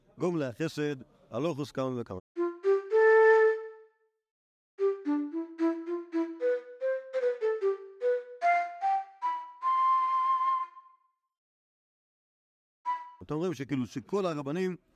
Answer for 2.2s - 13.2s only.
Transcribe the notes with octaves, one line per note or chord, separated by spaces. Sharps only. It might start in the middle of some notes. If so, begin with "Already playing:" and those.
F4
G4
A4
G4
D4
E4
E4
F4
E4
B4
C5
C5
B4
A4
G4
B4
F5
G5
B5
C6
B5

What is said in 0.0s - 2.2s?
גום לה חסד, הלוכוס כמה וכמה.